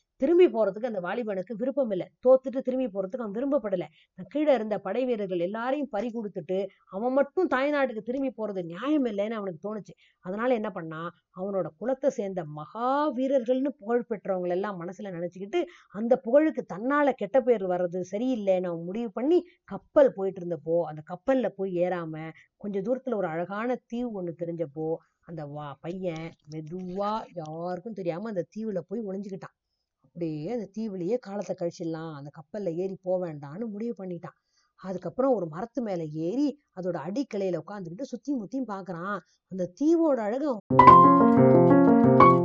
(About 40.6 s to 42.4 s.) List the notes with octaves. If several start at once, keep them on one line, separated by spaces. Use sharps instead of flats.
C3
B5
F3 C6
C#4
A#3
C3
F3
C#4
A#3
C3
F3 C#6